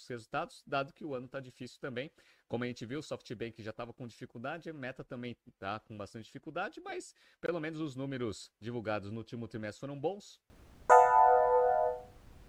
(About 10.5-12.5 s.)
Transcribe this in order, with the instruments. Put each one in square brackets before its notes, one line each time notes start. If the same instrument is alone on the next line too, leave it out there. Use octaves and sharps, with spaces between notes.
[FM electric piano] B4 D#5 F5 F#5 A5